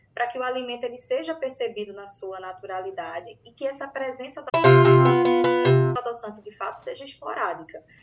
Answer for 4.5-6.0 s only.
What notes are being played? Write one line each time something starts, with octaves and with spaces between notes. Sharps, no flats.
E4
C3 F4
C3
B3
B3
B3
C3